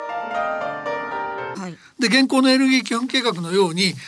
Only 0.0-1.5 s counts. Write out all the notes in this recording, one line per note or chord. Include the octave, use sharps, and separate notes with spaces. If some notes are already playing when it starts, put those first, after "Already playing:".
Already playing: D#4 A#4 D5
F5 A5
A3
F5
D#5 G5
D3 D5 F5
A#4 D5
D#2
G4 A#4
C3 A4 C5